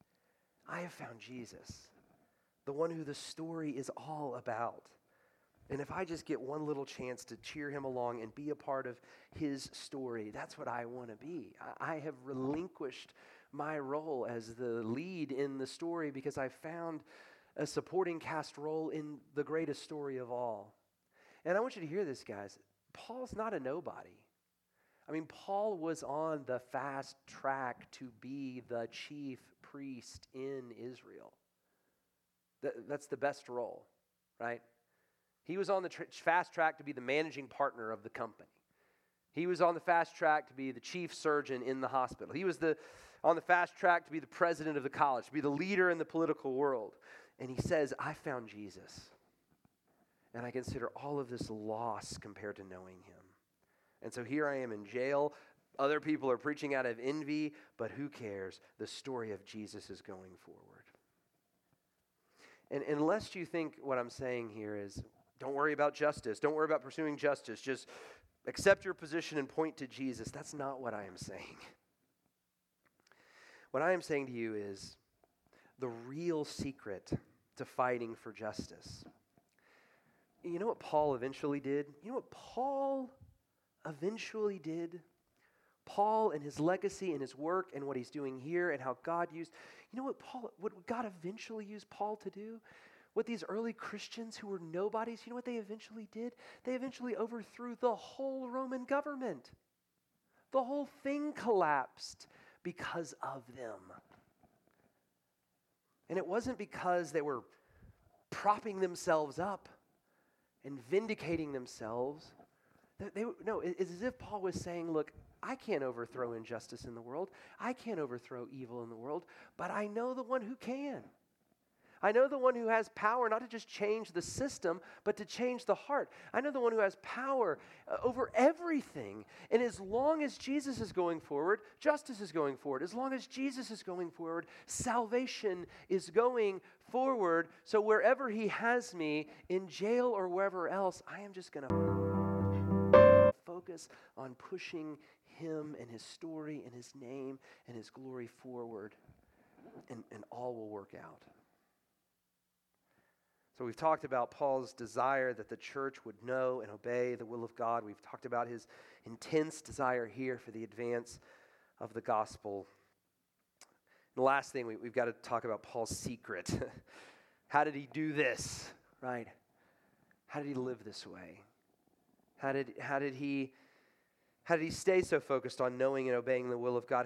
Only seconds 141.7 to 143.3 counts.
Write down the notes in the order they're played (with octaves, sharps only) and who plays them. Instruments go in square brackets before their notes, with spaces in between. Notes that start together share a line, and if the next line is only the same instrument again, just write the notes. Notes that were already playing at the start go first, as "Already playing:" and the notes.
Already playing: [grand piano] G2 E3 G3
G2
E3 G3
G2
E3 G3
[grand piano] G2 [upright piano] C5 D5